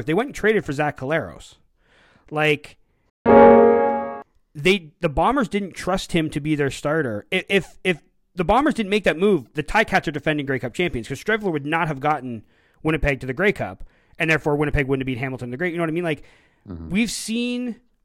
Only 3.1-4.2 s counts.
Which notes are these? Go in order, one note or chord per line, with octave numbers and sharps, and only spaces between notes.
A#3 C#4 G#4 C#5